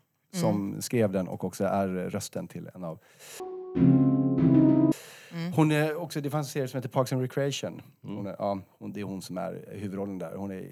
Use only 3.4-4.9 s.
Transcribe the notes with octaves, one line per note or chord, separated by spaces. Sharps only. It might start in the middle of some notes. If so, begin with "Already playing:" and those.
Already playing: F#4
C#3 F3 G#3 C4 F4
C#3 E3 G3 C4 E4
D#4
E4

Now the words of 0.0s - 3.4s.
Som Mm. skrev den och också är rösten till en av...